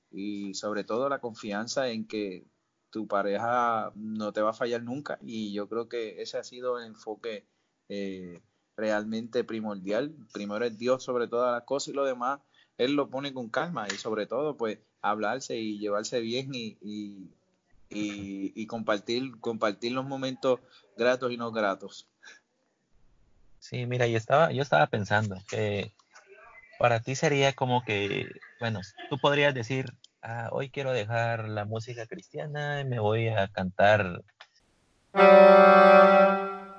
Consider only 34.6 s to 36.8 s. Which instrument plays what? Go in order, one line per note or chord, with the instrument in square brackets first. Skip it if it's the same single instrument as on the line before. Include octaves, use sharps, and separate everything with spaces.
[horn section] F#3 G3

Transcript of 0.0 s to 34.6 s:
y sobre todo la confianza en que tu pareja no te va a fallar nunca y yo creo que ese ha sido el enfoque eh, realmente primordial. Primero es Dios sobre todas las cosas y lo demás Él lo pone con calma y sobre todo pues hablarse y llevarse bien y, y, y, compartir, compartir los momentos gratos y no gratos. Sí, mira, yo estaba, yo estaba pensando que para ti sería como que, bueno, tú podrías decir, Ah, hoy quiero dejar la música cristiana y me voy a cantar